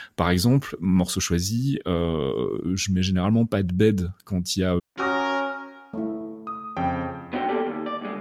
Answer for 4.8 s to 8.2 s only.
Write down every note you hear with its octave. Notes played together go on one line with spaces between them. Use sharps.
C#4 F#4 A#4 D#6 A#6
A3 E4
D#6
F2 C#3 G5
B3 D4 F#4 C#5 F#5 G5
A#3 G4 A4 D5
D#2
D5
D2 G#3